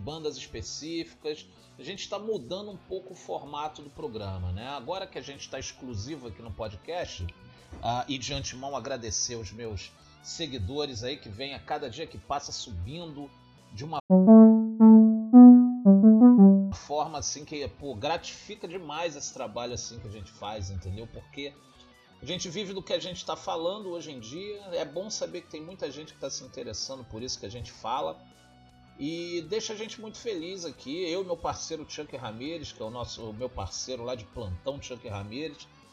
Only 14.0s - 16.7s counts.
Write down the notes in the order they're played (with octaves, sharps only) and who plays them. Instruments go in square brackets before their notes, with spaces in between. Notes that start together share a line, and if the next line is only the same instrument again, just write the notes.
[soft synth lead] F#3
A3
A3
B3
G3
A3
B3
G3